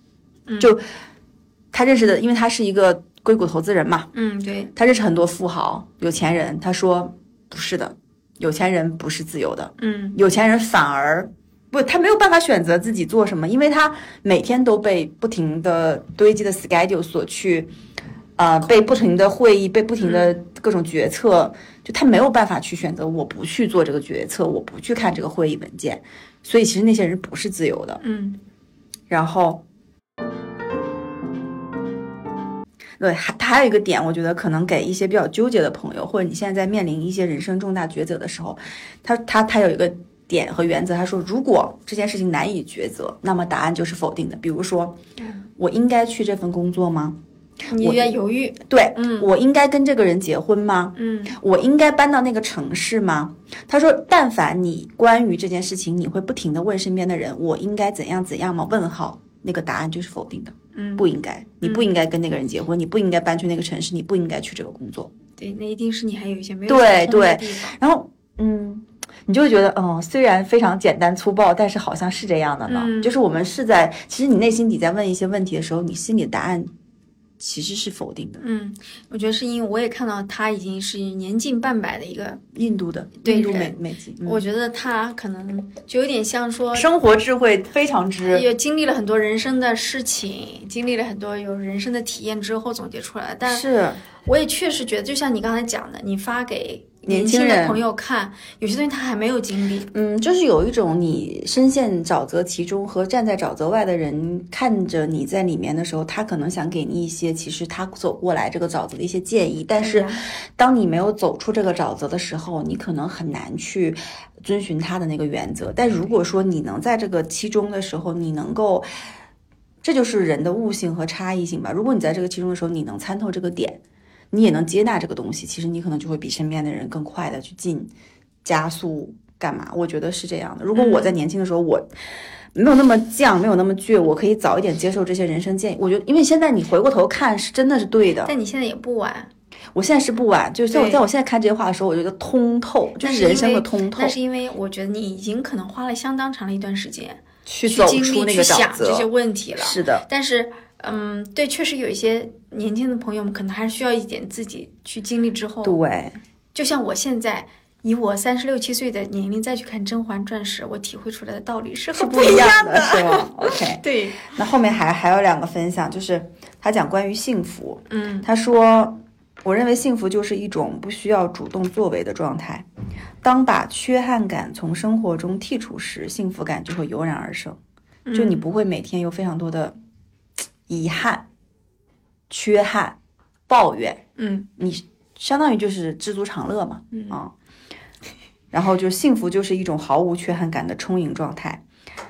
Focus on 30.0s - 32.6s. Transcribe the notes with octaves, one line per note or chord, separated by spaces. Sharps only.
C2 A#2 F3 A3 D5
A#4
F1 E2 D3 C5
E1 E2 C3 F3 C4
D2 C3 G3 A#4
F2 D3 G3 A4